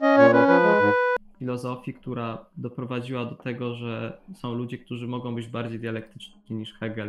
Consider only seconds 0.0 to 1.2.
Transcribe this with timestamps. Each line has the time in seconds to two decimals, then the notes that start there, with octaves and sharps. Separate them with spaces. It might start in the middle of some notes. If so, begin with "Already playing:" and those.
0.02 C#4 D#5
0.17 A#2 C#5
0.33 C#4 B4
0.48 F3 B4
0.63 G#3
0.79 G#2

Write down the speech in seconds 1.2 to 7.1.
filozofii, która doprowadziła do tego, że są ludzie, którzy mogą być bardziej dialektyczni niż Hegel,